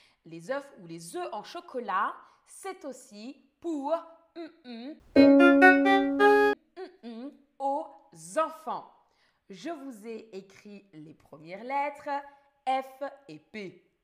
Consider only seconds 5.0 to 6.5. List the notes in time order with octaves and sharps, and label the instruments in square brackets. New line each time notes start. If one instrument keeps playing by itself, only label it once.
[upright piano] C#4 [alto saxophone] D#4
[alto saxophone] F4
F#4
G4
G#4